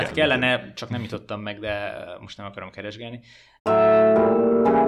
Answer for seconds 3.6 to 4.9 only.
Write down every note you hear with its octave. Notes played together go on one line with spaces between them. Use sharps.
A2 F#3 E5
A#2 G3
C#3 E3 G3